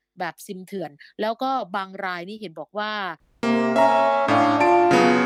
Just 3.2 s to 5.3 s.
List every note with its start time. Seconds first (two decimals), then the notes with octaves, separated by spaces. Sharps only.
3.43 C3 A#3
3.76 C#4 E5 A#5
4.28 A2 D4 F5
4.60 F4 A5 D7
4.91 C#3 F#3 B3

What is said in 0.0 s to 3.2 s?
แบบซิมเถื่อน แล้วก็บางรายนี่เห็นบอกว่า